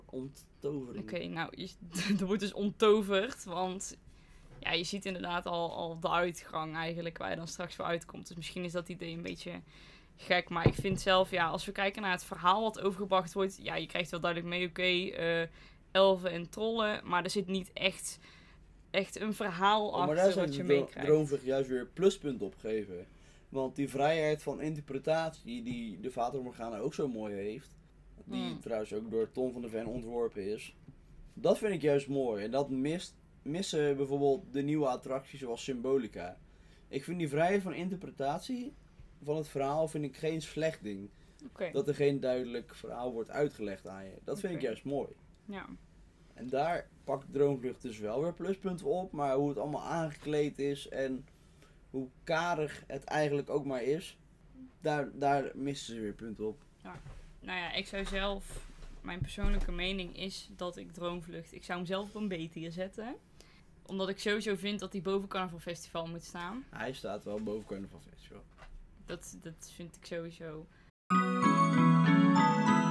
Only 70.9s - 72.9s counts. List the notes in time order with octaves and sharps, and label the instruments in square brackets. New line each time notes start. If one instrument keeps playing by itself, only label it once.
[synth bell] F#3 B3 D#6
E3 G#3 C#4 C#6
C#6
E3 B3
F#3 A3 C#4
D#3 G#3 B3 A5
E3 G#3 B3 B5